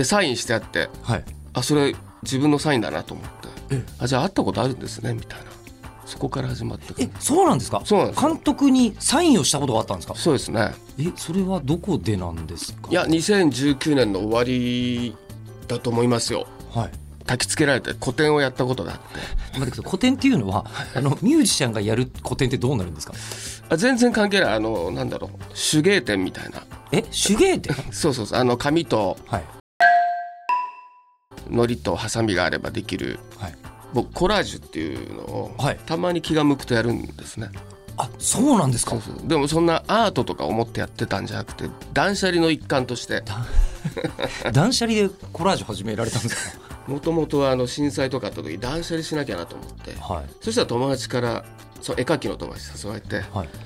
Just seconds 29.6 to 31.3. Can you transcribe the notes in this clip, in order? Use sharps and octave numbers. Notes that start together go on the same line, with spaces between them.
F5 G6 G#6
B5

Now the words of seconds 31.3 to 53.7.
糊とハサミがあればできる。はい。僕コラージュっていうのを、はい。たまに気が向くとやるんですね。あそうなんですか？そうそう。でもそんなアートとか思ってやってたんじゃなくて断捨離の一環として。断捨離でコラージュ始められたんですもともとはあの震災とかあった時断捨離しなきゃなと思って。かはい。そしたら友達からそう絵描きの友達誘われてはい。